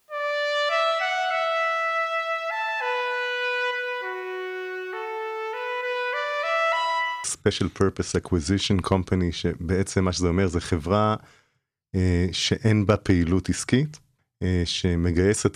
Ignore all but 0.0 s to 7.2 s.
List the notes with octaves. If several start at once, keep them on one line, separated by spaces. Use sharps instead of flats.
D5
E5
F#5
E5
A5
B4
B4
F#4
A4
B4
B4
D5
E5
B5